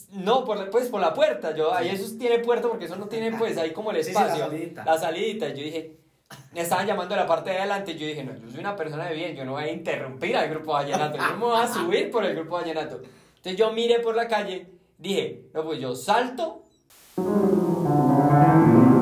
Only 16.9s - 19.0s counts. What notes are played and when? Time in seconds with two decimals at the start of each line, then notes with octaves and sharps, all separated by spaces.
17.18 F#3
17.26 G#3
17.34 G3
17.43 F#3
17.52 F3
17.68 E3
17.85 D3
17.99 C3
18.09 C#3
18.19 D3
18.30 D3
18.41 E3
18.47 D#3
18.51 E3
18.62 A#2
18.75 C3
18.85 B2